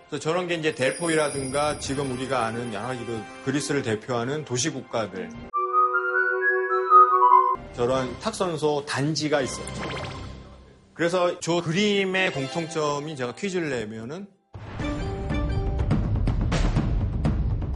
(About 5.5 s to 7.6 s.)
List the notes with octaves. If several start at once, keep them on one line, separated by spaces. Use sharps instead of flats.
F#4 B4 D6
D#6
F6
F6
F#6
G#6
E6
D#6
C#6
B5
C6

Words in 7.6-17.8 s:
저런 탁선소 단지가 있었죠. 그래서 저 그림의 공통점이 제가 퀴즈를 내면은